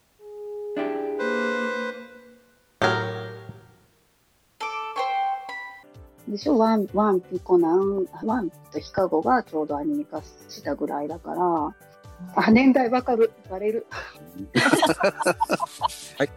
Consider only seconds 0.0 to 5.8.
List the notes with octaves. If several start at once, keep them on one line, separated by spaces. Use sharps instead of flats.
G#4
D4 E4 G4
A#3 B4 C5
A2 F#3 G4 A#4
A4 D6
C5 G5 C#6
B5